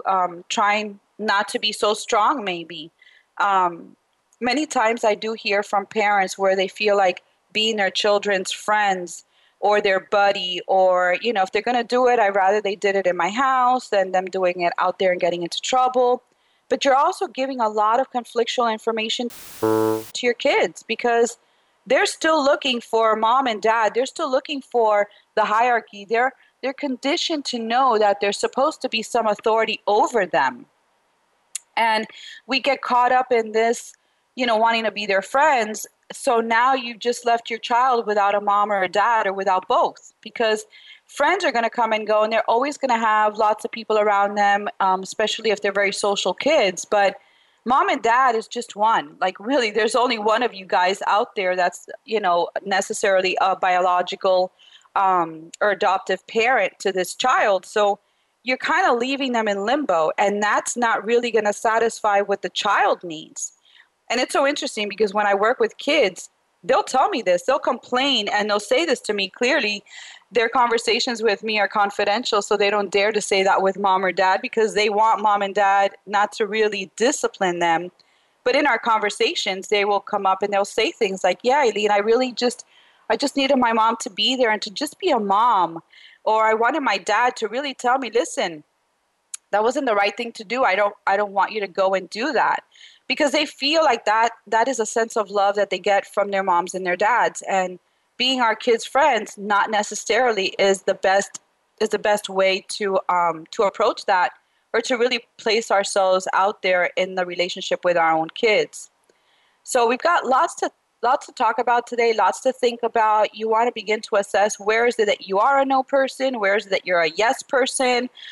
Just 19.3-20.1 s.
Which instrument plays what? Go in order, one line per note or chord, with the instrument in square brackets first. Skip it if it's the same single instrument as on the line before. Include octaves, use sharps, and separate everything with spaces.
[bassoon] A2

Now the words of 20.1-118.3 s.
to your kids because they're still looking for mom and dad. They're still looking for the hierarchy. They're they're conditioned to know that there's supposed to be some authority over them. And we get caught up in this you know wanting to be their friends. So now you've just left your child without a mom or a dad or without both because friends are going to come and go and they're always going to have lots of people around them um, especially if they're very social kids. But mom and dad is just one. Like really there's only one of you guys out there that's you know necessarily a biological um, or adoptive parent to this child. So you're kind of leaving them in limbo and that's not really going to satisfy what the child needs and it's so interesting because when I work with kids, they'll tell me this. They'll complain and they'll say this to me clearly. Their conversations with me are confidential, so they don't dare to say that with mom or dad because they want mom and dad not to really discipline them. But in our conversations, they will come up and they'll say things like, "Yeah, Eileen, I really just I just needed my mom to be there and to just be a mom." Or I wanted my dad to really tell me, "Listen, that wasn't the right thing to do. I don't I don't want you to go and do that." Because they feel like that that is a sense of love that they get from their moms and their dads. And being our kids friends not necessarily is the best is the best way to um, to approach that or to really place ourselves out there in the relationship with our own kids. So we've got lots to lots to talk about today lots to think about. You want to begin to assess where is it that you are a no person where is it that you're a yes person?